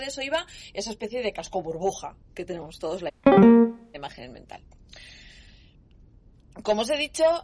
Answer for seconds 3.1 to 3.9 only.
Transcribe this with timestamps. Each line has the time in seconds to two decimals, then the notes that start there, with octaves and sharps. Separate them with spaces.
3.26 C#4
3.32 G4
3.37 G3
3.42 A#3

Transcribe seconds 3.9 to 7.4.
imagen mental. Como os he dicho,